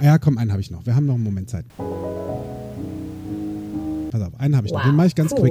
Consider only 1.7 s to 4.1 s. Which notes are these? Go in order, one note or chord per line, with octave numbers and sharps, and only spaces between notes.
F#2 E3 G#4 B4
G#4 B4
B4 D#5
C#5 E5
C#2 B2 D#5 F#5
F#2 D#3
G#2 D#3
D#2 D#3